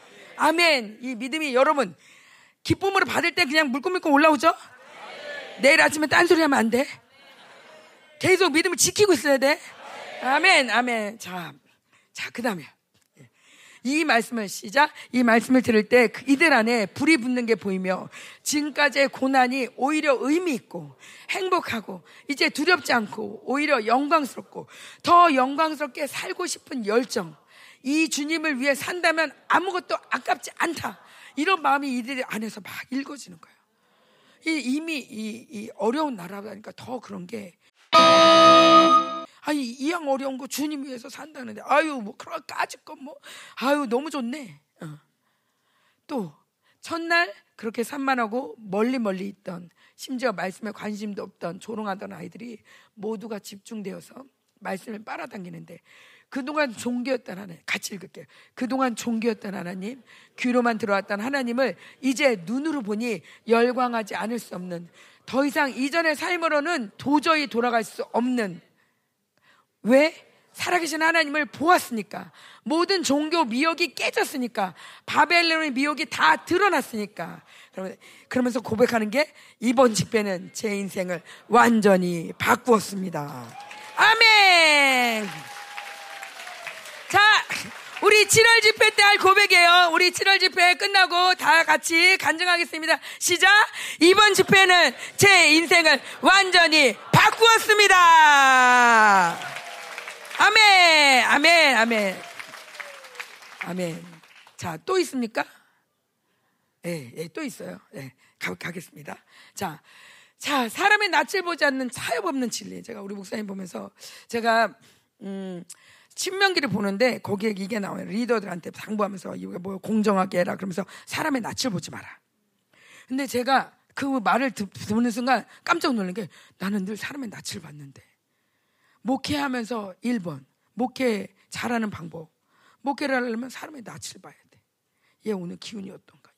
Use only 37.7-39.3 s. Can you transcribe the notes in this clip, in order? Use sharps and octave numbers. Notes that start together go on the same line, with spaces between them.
C4 E4 D#6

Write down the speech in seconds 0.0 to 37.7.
아멘. 이 믿음이 여러분 기쁨으로 받을 때 그냥 물고물고 올라오죠? 내일 아침에 딴소리 하면 안 돼. 계속 믿음을 지키고 있어야 돼. 아멘, 아멘. 자, 자, 그 다음에. 이 말씀을 시작, 이 말씀을 들을 때그 이들 안에 불이 붙는 게 보이며 지금까지의 고난이 오히려 의미 있고 행복하고 이제 두렵지 않고 오히려 영광스럽고 더 영광스럽게 살고 싶은 열정. 이 주님을 위해 산다면 아무것도 아깝지 않다. 이런 마음이 이들 안에서 막 읽어지는 거예요. 이미 이, 이 어려운 나라라니까 더 그런 게